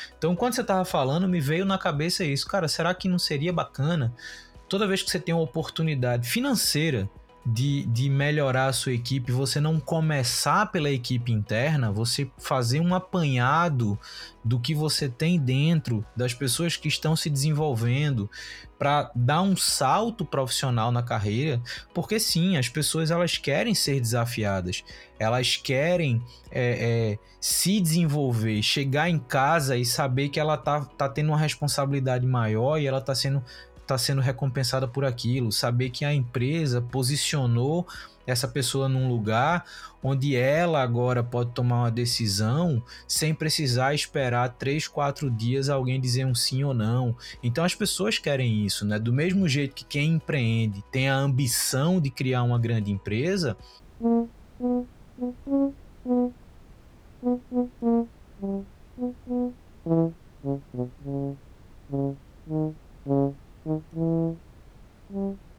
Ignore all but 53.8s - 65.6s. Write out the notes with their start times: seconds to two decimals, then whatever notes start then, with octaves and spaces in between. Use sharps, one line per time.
54.02 A#3
54.61 B3
55.19 B3
55.48 C#4
56.07 B3
57.24 B3
57.53 B3
57.82 A#3
58.40 G3
58.99 B3
59.28 B3
59.86 E3
60.45 C#3
60.74 B2
61.03 C#3
61.91 C#3
62.49 D#3
63.08 C#3
63.66 D#3
63.95 E3
65.12 G3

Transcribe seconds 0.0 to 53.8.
Então, quando você estava falando, me veio na cabeça isso, cara, será que não seria bacana toda vez que você tem uma oportunidade financeira de, de melhorar a sua equipe, você não começar pela equipe interna, você fazer um apanhado do que você tem dentro, das pessoas que estão se desenvolvendo, para dar um salto profissional na carreira, porque sim, as pessoas elas querem ser desafiadas, elas querem é, é, se desenvolver, chegar em casa e saber que ela tá, tá tendo uma responsabilidade maior e ela tá sendo está sendo recompensada por aquilo, saber que a empresa posicionou essa pessoa num lugar onde ela agora pode tomar uma decisão sem precisar esperar três, quatro dias alguém dizer um sim ou não. Então as pessoas querem isso, né? Do mesmo jeito que quem empreende tem a ambição de criar uma grande empresa,